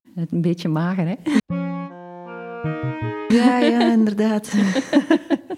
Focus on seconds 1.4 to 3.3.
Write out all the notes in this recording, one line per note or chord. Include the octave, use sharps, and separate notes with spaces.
F3 C#4
F3
A#3
D#3 D#4
C3
A#2 G#4